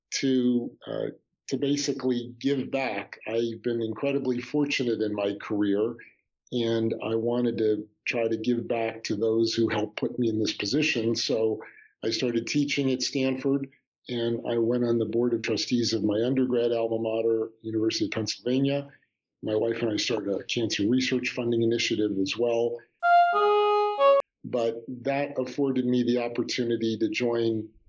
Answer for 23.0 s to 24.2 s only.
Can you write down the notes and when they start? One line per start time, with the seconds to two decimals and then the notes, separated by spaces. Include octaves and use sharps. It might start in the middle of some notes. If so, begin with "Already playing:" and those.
23.03 F5
23.34 G#4
23.99 C#5